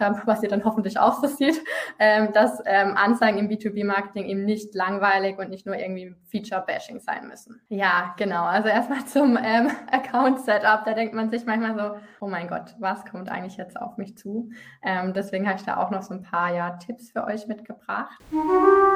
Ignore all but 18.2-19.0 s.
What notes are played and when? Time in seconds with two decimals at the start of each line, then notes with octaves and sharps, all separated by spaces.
18.32 D#4
18.47 F#4
18.61 G4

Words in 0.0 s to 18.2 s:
habe, was ihr dann hoffentlich auch so sieht, ähm, dass ähm, Anzeigen im B2B-Marketing eben nicht langweilig und nicht nur irgendwie Feature-Bashing sein müssen. Ja, genau. Also erstmal zum ähm, Account-Setup. Da denkt man sich manchmal so, oh mein Gott, was kommt eigentlich jetzt auf mich zu? Ähm, deswegen habe ich da auch noch so ein paar ja, Tipps für euch mitgebracht.